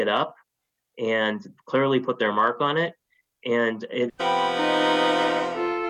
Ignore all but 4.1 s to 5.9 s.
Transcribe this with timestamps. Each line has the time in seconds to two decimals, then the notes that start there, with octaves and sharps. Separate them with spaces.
4.20 C3 F3 B3 G5 B5
4.56 D#4 D#5
5.53 F4 A4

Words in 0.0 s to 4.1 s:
it up, and clearly put their mark on it. And it